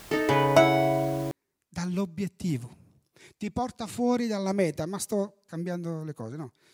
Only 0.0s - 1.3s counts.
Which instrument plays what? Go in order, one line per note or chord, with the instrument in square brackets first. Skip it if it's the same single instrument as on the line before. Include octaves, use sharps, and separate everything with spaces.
[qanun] D#4 A4
[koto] C#3 [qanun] B4
[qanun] E4 [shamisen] E5 [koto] F#5